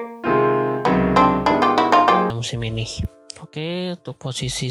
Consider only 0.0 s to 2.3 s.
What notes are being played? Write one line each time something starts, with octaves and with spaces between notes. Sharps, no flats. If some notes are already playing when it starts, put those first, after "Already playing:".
Already playing: A#3
C3 D#3 G#3 C4 F4
C#2 C3 D#3 F#3 B3
C4 D4
G#2 D#3 G3 B3 D4 E4
F4 G4
E4 F#4
D#4 F4
F#3 A#3 D#4 F4 G4 G#4 C5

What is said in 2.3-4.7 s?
musim ini oke untuk posisi